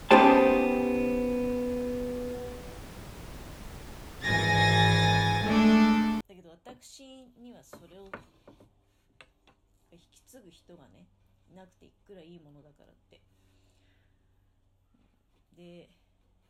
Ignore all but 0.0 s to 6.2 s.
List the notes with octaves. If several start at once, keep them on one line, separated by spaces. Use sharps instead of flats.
B3 C#4 D#4 G4 C5 A5
G#1 E3 G#5 A6 A#6
G#3 A3 D4 A4